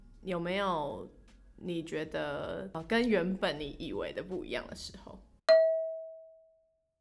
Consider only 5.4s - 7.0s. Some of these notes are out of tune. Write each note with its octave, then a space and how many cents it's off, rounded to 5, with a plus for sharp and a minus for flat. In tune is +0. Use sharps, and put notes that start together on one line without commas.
E5 -35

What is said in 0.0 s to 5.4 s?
有没有你觉得跟原本你以为的不一样的时候？